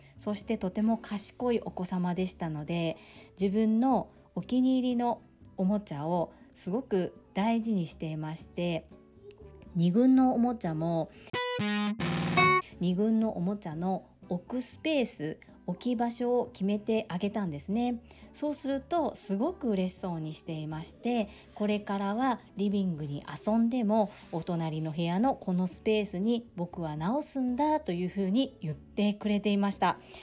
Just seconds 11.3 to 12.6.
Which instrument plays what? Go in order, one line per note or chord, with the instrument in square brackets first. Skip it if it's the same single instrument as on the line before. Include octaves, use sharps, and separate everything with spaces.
[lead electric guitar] B4
G#3
D#2 F3
[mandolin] F#4